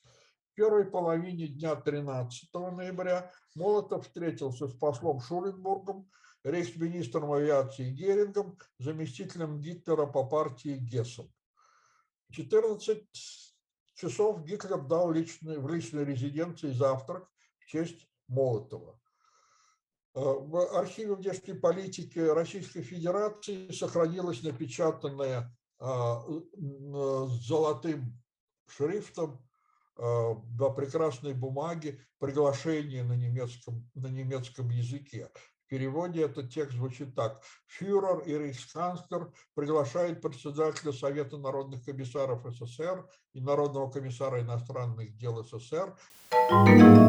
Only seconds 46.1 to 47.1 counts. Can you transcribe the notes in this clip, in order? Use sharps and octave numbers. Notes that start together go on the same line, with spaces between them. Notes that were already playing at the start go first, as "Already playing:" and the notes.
B4 D#5 A5
G#2 G3 F4
F#3 A#3 B3 D#4 A#4 B4
A2 E4 G#4 D#5 F5 F#5
D#5 E5 C#6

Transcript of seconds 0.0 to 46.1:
В первой половине дня 13 ноября Молотов встретился с послом Шуленбургом, рейхсминистром авиации Герингом, заместителем Гитлера по партии Гессом. 14 часов Гитлер дал личный, в личной резиденции завтрак в честь Молотова. Э, в архиве внешней политики Российской Федерации сохранилось напечатанное э, золотым шрифтом на э, прекрасной бумаге приглашение на немецком, на немецком языке. В переводе этот текст звучит так. Фюрер и рейхсканцлер приглашают председателя Совета народных комиссаров СССР и Народного комиссара иностранных дел СССР